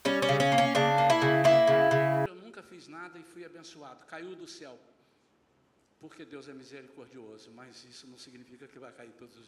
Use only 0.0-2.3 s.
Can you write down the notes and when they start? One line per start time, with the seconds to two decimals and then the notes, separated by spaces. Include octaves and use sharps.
0.05 G3 C#4
0.22 C#4
0.29 C#3
0.40 C#4
0.52 A#3
0.58 C#4
0.75 C#3 D4
0.98 A#3
1.10 E4
1.22 C#3
1.44 A#3 E4
1.67 C#3
1.91 C#3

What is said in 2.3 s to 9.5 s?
eu nunca fiz nada e fui abençoado, caiu do céu. Porque Deus é misericordioso, mas isso não significa que vai cair todos os